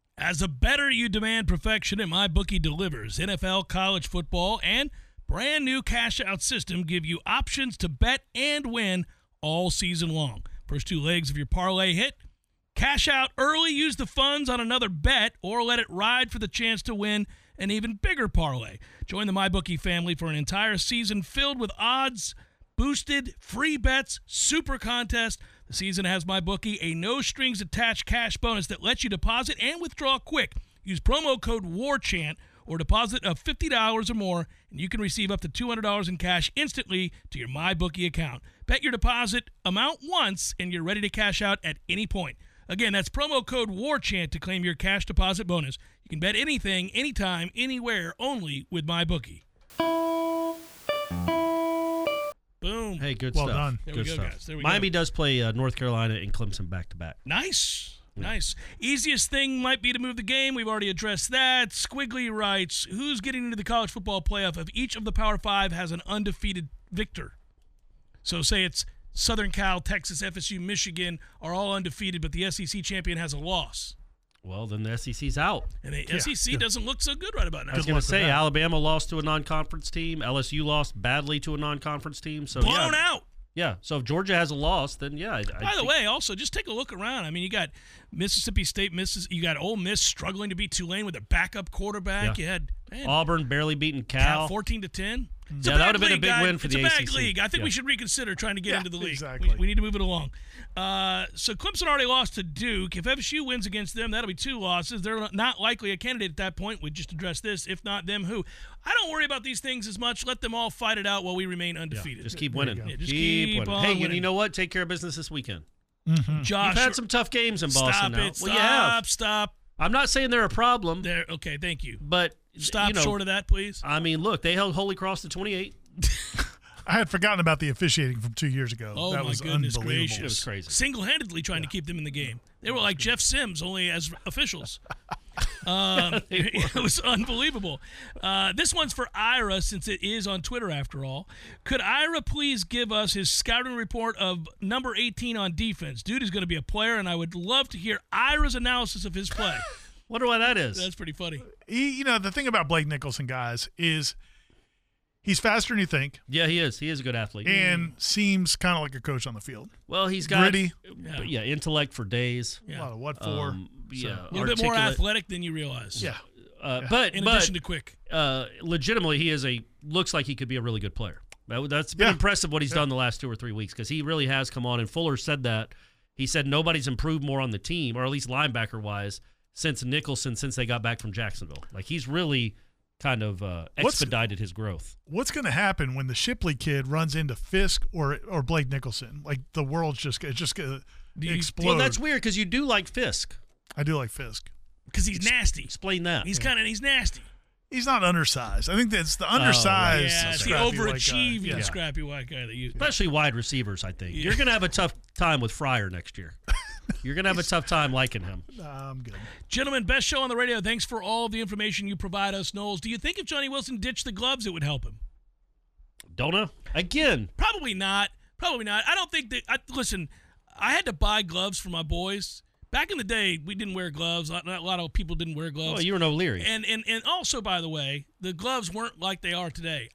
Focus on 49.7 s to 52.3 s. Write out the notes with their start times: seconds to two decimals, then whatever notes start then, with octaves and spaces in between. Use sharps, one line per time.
49.80 E4
50.89 D5
51.11 F2
51.28 E4
52.07 D5